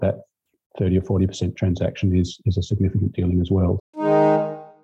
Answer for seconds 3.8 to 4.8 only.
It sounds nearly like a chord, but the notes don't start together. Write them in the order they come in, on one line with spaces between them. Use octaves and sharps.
D#4 G#3 D#3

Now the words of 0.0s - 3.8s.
that 30 or 40% transaction is, is a significant dealing as well.